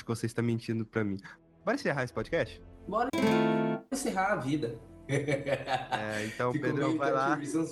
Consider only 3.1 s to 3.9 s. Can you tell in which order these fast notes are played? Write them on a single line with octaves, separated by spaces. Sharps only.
E4 C4 A3 D#3 F4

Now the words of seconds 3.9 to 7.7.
encerrar a vida. É, então, Ficou Pedrão, meio vai lá. 30 Reasons